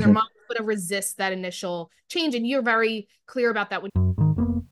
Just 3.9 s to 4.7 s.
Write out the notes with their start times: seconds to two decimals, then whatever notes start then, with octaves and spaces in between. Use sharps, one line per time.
3.96 F#2
4.18 G#2 D#3
4.36 F1 A#3 B3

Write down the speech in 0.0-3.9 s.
their mind going to resist that initial change and you're very clear about that when